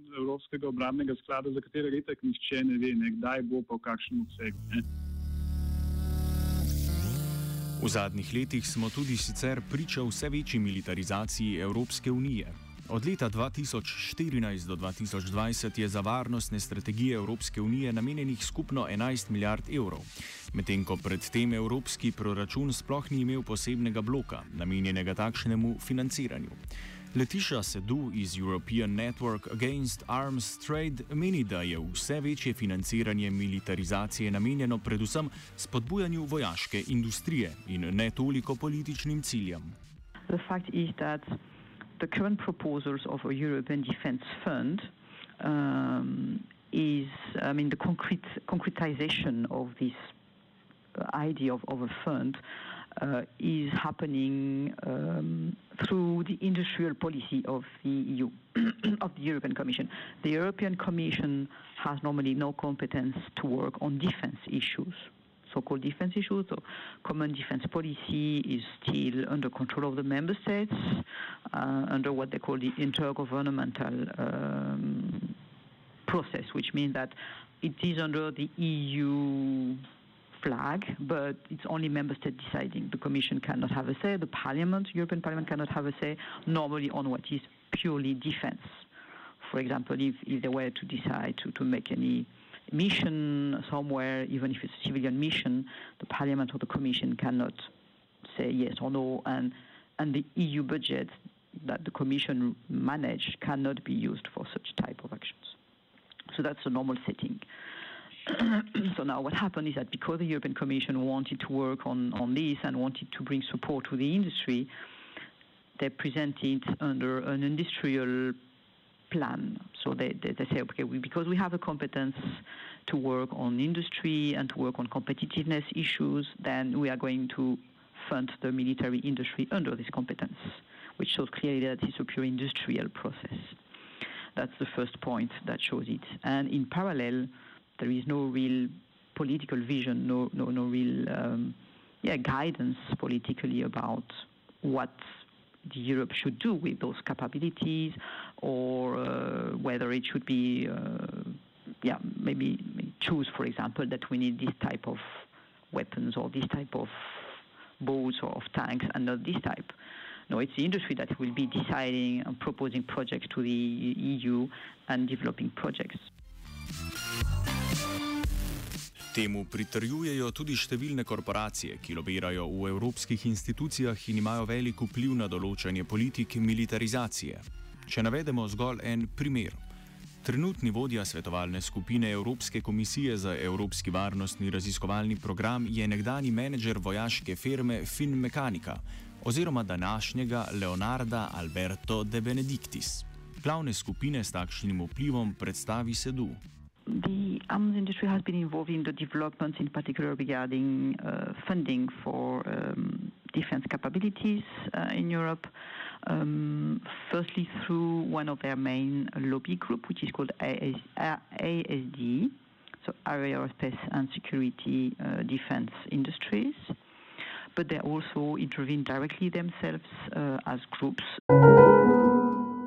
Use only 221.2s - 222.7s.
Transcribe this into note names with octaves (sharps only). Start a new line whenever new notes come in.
C#3 B4
A#4
G#3
B4
G#3
B3
B3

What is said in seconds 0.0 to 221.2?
Evropskega obramnega sklada, za katerega itak nihče ne ve, ne, kdaj bo pa v kakšnem obsegu. Ne. V zadnjih letih smo tudi sicer priča vse večji militarizaciji Evropske unije. Od leta 2014 do 2020 je za varnostne strategije Evropske unije namenjenih skupno 11 milijard evrov, medtem ko predtem evropski proračun sploh ni imel posebnega bloka, namenjenega takšnemu financiranju. Letiša Sedu iz European Network Against Arms Trade meni, da je vse večje financiranje militarizacije namenjeno predvsem spodbujanju vojaške industrije in ne toliko političnim ciljem. the current proposals of a European Defence Fund um, is, I mean, the concrete concretization of this idea of, of a fund uh, is happening um, through the industrial policy of the EU, of the European Commission. The European Commission has normally no competence to work on defense issues so-called defense issues. So common defense policy is still under control of the member states, uh, under what they call the intergovernmental um, process, which means that it is under the EU flag, but it's only member state deciding. The Commission cannot have a say. The Parliament, European Parliament, cannot have a say normally on what is purely defense. For example, if, if they were to decide to, to make any mission somewhere, even if it's a civilian mission, the Parliament or the Commission cannot say yes or no, and and the EU budget that the Commission manage cannot be used for such type of actions. So that's a normal setting. so now what happened is that because the European Commission wanted to work on, on this and wanted to bring support to the industry, they presented under an industrial plan. So they, they, they say, okay, we, because we have a competence to work on industry and to work on competitiveness issues, then we are going to fund the military industry under this competence, which shows clearly that it's a pure industrial process. That's the first point that shows it. And in parallel, there is no real political vision, no, no, no real um, yeah, guidance politically about what Europe should do with those capabilities, or uh, whether it should be, uh, yeah, maybe choose, for example, that we need this type of weapons or this type of boats or of tanks and not this type. No, it's the industry that will be deciding and proposing projects to the EU and developing projects. Temu pritrjujejo tudi številne korporacije, ki lobirajo v evropskih institucijah in imajo velik vpliv na določanje politik militarizacije. Če navedemo zgolj en primer. Trenutni vodja svetovalne skupine Evropske komisije za Evropski varnostni raziskovalni program je nekdani menedžer vojaške firme Finmechanika oziroma današnjega Leonarda Alberto de Benedictis. Glavne skupine s takšnim vplivom predstavi sedu. The arms industry has been involved in the developments, in particular regarding uh, funding for um, defense capabilities uh, in Europe. Um, firstly, through one of their main lobby group, which is called ASD, so Aerospace and Security uh, Defense Industries. But they also intervene directly themselves uh, as groups.